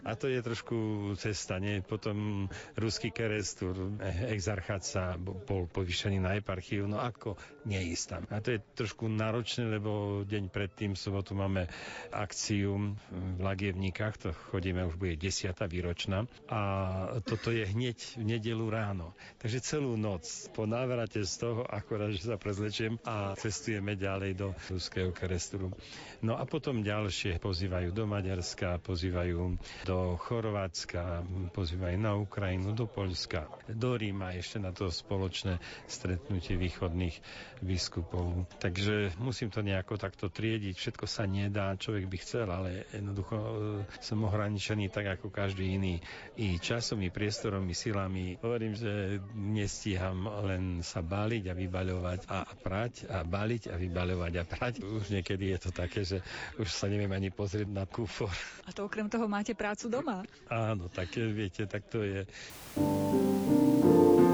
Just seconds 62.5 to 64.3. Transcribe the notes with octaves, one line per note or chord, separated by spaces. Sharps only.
G2 D3 A3 D4
G3 C4 G4
C3 D#3 A#3 D4
G2 F3 A#3 F4 A4
F3 C4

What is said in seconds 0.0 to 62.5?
A to je trošku cesta, nie? Potom ruský kerest, exarchát sa bol povýšený na eparchiu, no ako neísť tam. A to je trošku náročné, lebo deň predtým v sobotu máme akciu v Lagievnikách, to chodíme, už bude desiata výročná a toto je hneď v nedelu ráno. Takže celú noc po návrate z toho, akorát, že sa prezlečiem a cestujeme ďalej do ruského keresturu. No a potom ďalšie pozývajú do Maďarska, pozývajú do Chorvátska, pozýva aj na Ukrajinu, do Poľska, do Ríma ešte na to spoločné stretnutie východných biskupov. Takže musím to nejako takto triediť. Všetko sa nedá, človek by chcel, ale jednoducho e, som ohraničený tak ako každý iný. I časom, i priestorom, i silami. Hovorím, že nestíham len sa báliť a vybaľovať a prať a baliť a vybaľovať a prať. Už niekedy je to také, že už sa neviem ani pozrieť na kúfor. A to okrem toho máte prácu doma? Áno, tak viete, tak to je